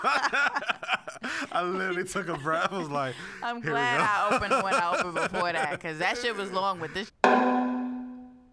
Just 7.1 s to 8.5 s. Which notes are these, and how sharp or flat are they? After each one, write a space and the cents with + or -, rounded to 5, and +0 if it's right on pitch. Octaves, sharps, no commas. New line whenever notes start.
B3 +25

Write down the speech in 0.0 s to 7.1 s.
I literally took a breath. I was like, I'm glad. I opened the one I opened before that because that shit was long, but this